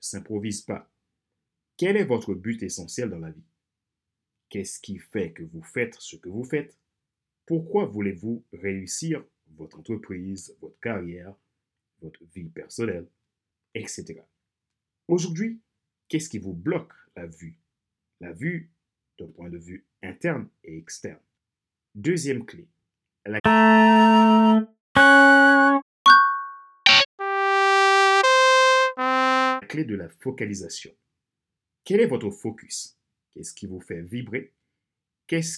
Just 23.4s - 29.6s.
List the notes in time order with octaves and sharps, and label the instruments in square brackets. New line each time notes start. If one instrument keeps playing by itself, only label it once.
[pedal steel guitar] A3 [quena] A#5
[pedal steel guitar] C#4 [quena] F#6
[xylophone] C#6 F#6 G6
[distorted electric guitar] C#5 G5
[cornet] G4
C5
C4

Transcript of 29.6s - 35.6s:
clé de la focalisation. Quel est votre focus? Qu'est-ce qui vous fait vibrer? Qu'est-ce